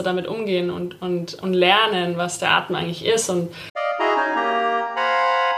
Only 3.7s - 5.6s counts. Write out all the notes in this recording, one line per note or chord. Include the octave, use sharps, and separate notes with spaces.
D5 D#5 F5
E4 F#4 G#4 D#5 A#5
C#4 D#4 G#5
A#3 G4 A#5
C5 F5 F#5 G#5 A#5 B5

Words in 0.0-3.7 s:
damit umgehen und, und, und lernen, was der Atem eigentlich ist und